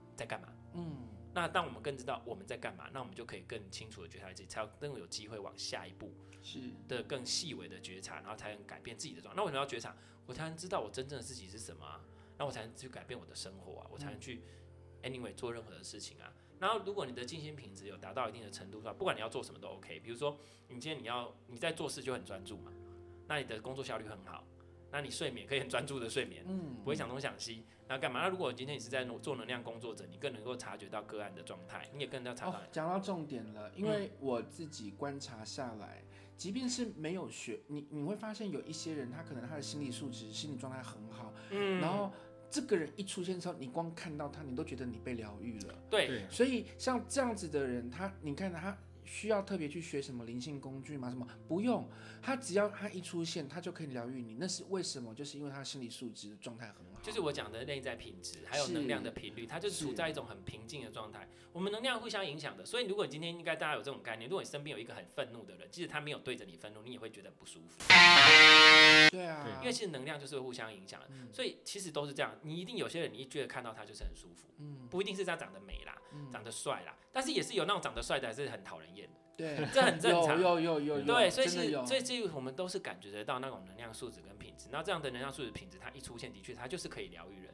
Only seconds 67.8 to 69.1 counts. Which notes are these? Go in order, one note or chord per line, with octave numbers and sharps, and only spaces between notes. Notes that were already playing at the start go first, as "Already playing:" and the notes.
F#3
F3
C#3
D#3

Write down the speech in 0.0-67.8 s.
在干嘛。嗯，那当我们更知道我们在干嘛，那我们就可以更清楚的觉察自己，才更有机会往下一步是的更细微的觉察，然后才能改变自己的状态。那为什么要觉察？我才能知道我真正的自己是什么啊。那我才能去改变我的生活啊，我才能去，anyway 做任何的事情啊。然后如果你的静心品质有达到一定的程度的话，不管你要做什么都 OK。比如说，你今天你要你在做事就很专注嘛，那你的工作效率很好。那你睡眠可以很专注的睡眠，嗯，不会想东想西，那干嘛？那如果今天你是在做能量工作者，你更能够察觉到个案的状态，你也更要察觉到。讲到重点了，因为我自己观察下来，嗯、即便是没有学，你你会发现有一些人，他可能他的心理素质、心理状态很好，嗯，然后。这个人一出现的时候，你光看到他，你都觉得你被疗愈了。对，所以像这样子的人，他你看他。需要特别去学什么灵性工具吗？什么不用，他只要他一出现，他就可以疗愈你。那是为什么？就是因为他心理素质状态很好。就是我讲的内在品质，还有能量的频率，他就是处在一种很平静的状态。我们能量互相影响的，所以如果你今天应该大家有这种概念，如果你身边有一个很愤怒的人，即使他没有对着你愤怒，你也会觉得不舒服。